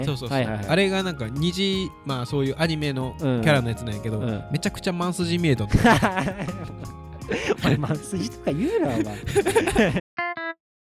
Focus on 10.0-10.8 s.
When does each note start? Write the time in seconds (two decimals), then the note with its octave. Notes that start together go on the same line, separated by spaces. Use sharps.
10.18 F4
10.37 E4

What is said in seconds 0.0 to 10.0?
そうそうそう、はいはいはい、あれがなんか二次まあそういうアニメのキうん。ャラのやつなんやけど、うん。めちゃくちゃマンスジ見えとんのお前マンスジとか言うなお前。